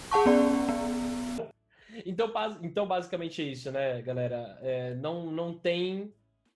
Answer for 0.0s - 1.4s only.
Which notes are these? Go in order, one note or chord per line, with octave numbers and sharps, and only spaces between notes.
G#4 F#5 A5 C#6
B3 C#4 D5
B3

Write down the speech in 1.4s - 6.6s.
Então, então, basicamente é isso, né, galera? É, não, não tem.